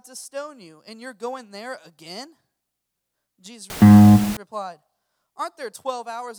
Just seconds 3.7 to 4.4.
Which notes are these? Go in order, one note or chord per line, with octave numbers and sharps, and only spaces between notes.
G#2